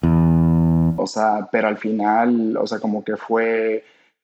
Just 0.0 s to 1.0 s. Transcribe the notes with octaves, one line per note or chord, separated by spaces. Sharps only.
E2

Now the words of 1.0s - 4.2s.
O sea, pero al final, o sea, como que fue,